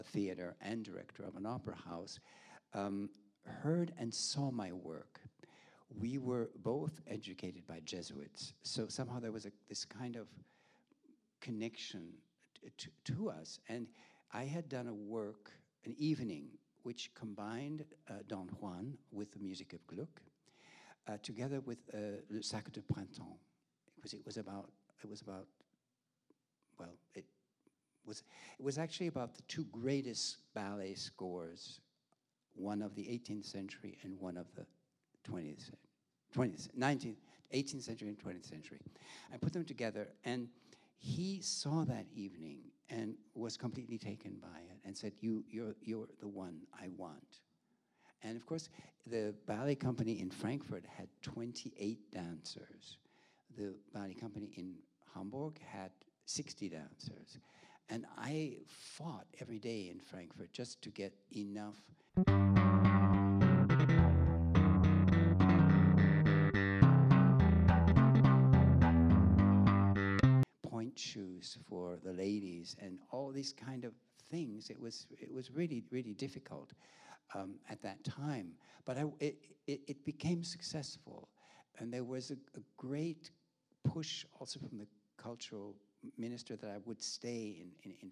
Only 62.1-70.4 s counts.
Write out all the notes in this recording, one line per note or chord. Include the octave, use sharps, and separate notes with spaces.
F#3
G2 G3
G2 F#3
G2
G2
C3 F#3
C3 E3
D#3
E3
E2
E2
F#2 D#3
F#2 D#3
D#3
F#2 E3
F#2 D#3
E3
D#3
G2
G2
G2
G2
C3 E3
C3 F#3
E2 G3
E2
G3
C3 A3
A3
C3 G3
E2 G3
E2 B3
G2
G2
G2
G2
C3 C4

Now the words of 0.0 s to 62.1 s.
theater and director of an opera house, um, heard and saw my work we were both educated by Jesuits. So somehow there was a, this kind of connection to, to us. And I had done a work, an evening, which combined uh, Don Juan with the music of Gluck, uh, together with uh, Le Sacre de Printemps. Because it was about, it was about, well, it was, it was actually about the two greatest ballet scores, one of the 18th century and one of the 20th 20th, 19th, 18th century and 20th century. I put them together, and he saw that evening and was completely taken by it and said, you, you're, you're the one I want. And of course, the ballet company in Frankfurt had 28 dancers. The ballet company in Hamburg had 60 dancers. And I fought every day in Frankfurt just to get enough